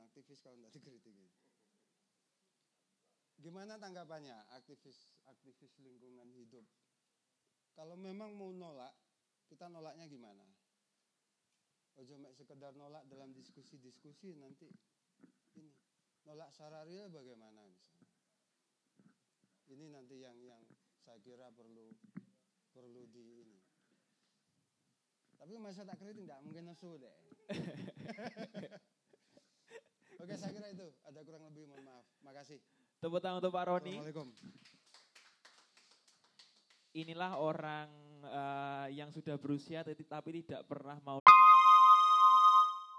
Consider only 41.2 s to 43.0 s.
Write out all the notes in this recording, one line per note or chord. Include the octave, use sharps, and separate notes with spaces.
C6 D#6